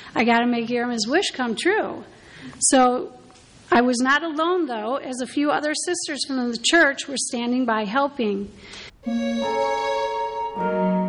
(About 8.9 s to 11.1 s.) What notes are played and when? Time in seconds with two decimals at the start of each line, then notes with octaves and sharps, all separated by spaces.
9.06 A#3 C#5
9.42 C#3 A4 G#5 A#5
10.56 F#3 A#3 D#4 A#4